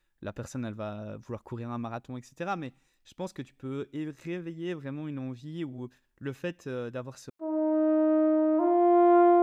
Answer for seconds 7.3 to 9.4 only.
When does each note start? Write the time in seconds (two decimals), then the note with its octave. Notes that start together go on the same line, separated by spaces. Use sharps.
7.42 D#4
8.59 F4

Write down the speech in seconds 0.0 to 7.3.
la personne, elle va vouloir courir un marathon, etc. Mais je pense que tu peux réveiller vraiment une envie ou le fait euh, d'avoir ce